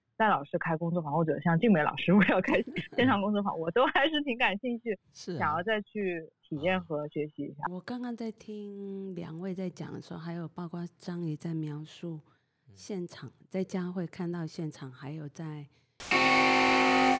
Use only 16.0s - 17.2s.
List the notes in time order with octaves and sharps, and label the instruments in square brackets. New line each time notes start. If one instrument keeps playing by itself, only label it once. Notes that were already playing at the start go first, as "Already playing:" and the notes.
[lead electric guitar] C4 F#4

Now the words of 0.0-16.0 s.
戴老师开工作坊，或者像静美老师如果要开线上工作坊，我都还是挺感兴趣， 是想要再去体验和学习一下。我刚刚在听两位在讲的时候，还有包括张怡在描述现场，在家会看到现场，还有在